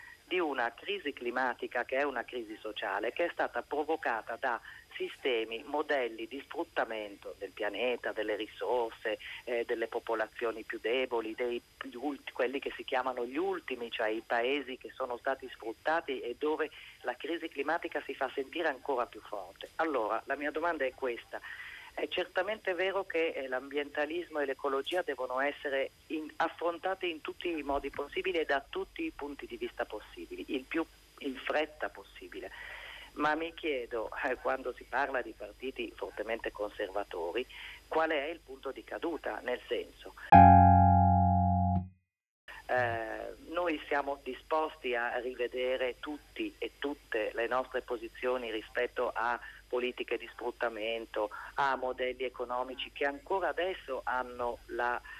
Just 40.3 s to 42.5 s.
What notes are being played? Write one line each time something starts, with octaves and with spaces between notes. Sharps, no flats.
F#2 F#3 F5 G5 G#5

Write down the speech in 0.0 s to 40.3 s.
di una crisi climatica che è una crisi sociale che è stata provocata da sistemi, modelli di sfruttamento del pianeta, delle risorse, eh, delle popolazioni più deboli, dei, ulti, quelli che si chiamano gli ultimi, cioè i paesi che sono stati sfruttati e dove la crisi climatica si fa sentire ancora più forte. Allora, la mia domanda è questa. È certamente vero che eh, l'ambientalismo e l'ecologia devono essere in, affrontate in tutti i modi possibili e da tutti i punti di vista possibili, il più in fretta possibile ma mi chiedo, eh, quando si parla di partiti fortemente conservatori, qual è il punto di caduta, nel senso